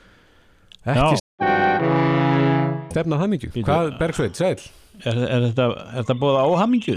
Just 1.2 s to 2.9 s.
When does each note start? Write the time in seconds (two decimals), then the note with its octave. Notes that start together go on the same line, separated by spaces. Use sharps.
1.40 G#1 G2 F3 F#4 D5 G5
1.79 C#3 E3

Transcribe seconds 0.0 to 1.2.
Ekki Já.